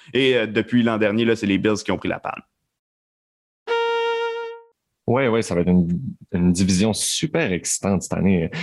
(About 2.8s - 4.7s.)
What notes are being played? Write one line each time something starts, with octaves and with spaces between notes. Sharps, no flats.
A#4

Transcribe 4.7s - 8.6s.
Oui, oui, ça va être une, division super excitante cette année.